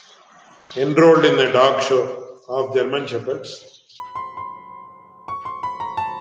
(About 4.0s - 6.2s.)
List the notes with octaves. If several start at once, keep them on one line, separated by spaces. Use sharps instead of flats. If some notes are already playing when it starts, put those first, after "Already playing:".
Already playing: B5
C6
C6
C#6
C6
B5
A#5
A5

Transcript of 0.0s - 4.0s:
enrolled in the dog show of German Shepherds,